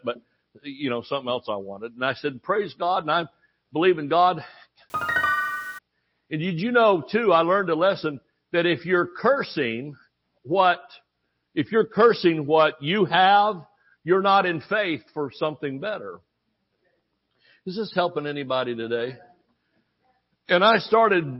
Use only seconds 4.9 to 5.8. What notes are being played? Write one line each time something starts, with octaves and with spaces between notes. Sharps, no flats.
D#6
F6
A#6
F#6
D6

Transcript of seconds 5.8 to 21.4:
and did you know too, I learned a lesson that if you're cursing what, if you're cursing what you have, you're not in faith for something better. Is this helping anybody today? And I started